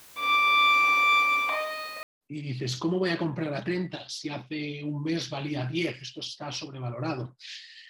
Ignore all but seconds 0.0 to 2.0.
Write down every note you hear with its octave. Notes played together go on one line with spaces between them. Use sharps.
D6
D#5